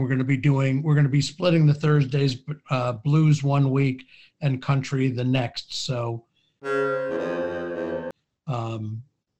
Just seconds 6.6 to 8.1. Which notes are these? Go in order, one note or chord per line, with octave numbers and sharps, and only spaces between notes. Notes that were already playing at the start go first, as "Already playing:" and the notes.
C#3 C5
E2
F2
F2
E2